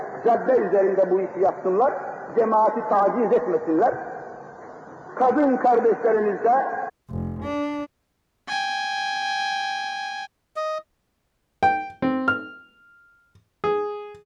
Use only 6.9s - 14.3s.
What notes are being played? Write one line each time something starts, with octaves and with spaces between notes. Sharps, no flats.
F1
D4
G5 G#5
D#5
G5
C4
F6
G#4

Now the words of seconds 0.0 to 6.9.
cadde üzerinde bu işi yapsınlar. Cemaati taciz etmesinler. Kadın kardeşlerimiz de